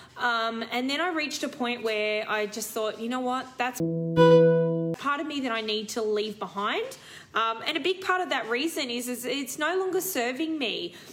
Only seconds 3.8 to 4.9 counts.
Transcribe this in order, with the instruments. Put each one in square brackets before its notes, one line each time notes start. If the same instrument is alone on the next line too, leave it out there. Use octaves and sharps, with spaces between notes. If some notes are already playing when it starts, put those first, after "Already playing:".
Already playing: [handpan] E3
[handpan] E3 [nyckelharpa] B4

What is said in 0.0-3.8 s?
Um, and then I reached a point where I just thought, you know what, that's